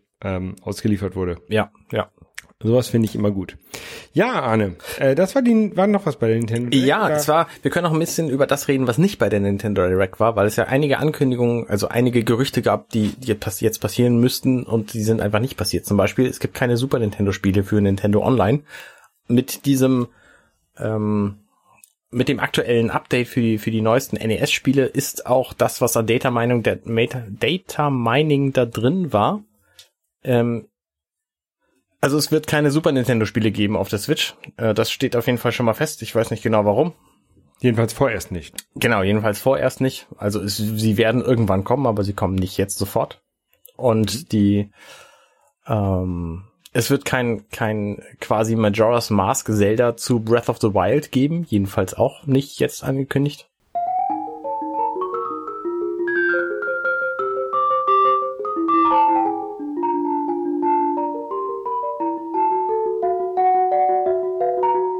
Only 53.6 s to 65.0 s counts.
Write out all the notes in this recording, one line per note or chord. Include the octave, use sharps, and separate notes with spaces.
F5
F#5
G5
D#4 G#5
A#4
C#5 A5
D#4
A5
A#4 A#5
F#4
C#6
A#4 E6
D#6
D#4
G#4 E6
F4
G#4
F4
G#6
F4 G6
C5 F6
F#6
G#4
F6
C5
C5 F6
C5
G4 E6
C5
C5 D6
C5
G4 D6
C5
C5
G#4
D#6
E4
D6
E4
A#5
C5 A5
E4
G5
G#4 G#5
G#4
D4
F4
A#5
D4
A5
D4
F4 G#5
D4
F4 A5
D4
D5 A#5
A#4
G4 C6
A#4
A#4 B5
D5
E4 A#5
E4
F#4 A5
F#4
A4
F#4
F#4 F5
F#4
F#4 F#5
F#4
D5 F#5
F#4
F#4 E5
F#4
B4 F5
F#4
A#5
F#4